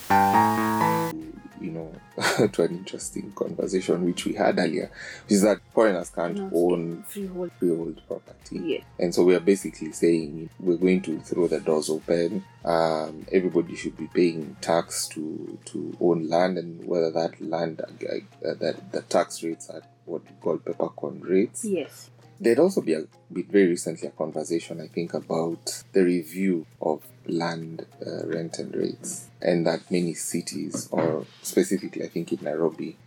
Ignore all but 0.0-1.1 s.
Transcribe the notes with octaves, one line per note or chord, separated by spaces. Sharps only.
G2 G5 A5
A2 G#5 A#5
A2
E3 A5 B5